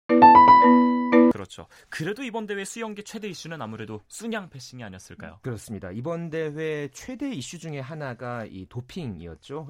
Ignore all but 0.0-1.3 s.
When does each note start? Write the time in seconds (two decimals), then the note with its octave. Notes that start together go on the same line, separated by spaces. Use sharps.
0.09 B3 E4 B4 D5
0.22 A5
0.35 B5
0.48 B5
0.61 B3 E4 B4 D5
1.12 B3 E4 B4 D5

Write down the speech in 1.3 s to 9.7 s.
그렇죠. 그래도 이번 대회 수영계 최대 이슈는 아무래도 쑨양 패싱이 아니었을까요? 그렇습니다. 이번 대회 최대 이슈 중에 하나가 이 도핑이었죠.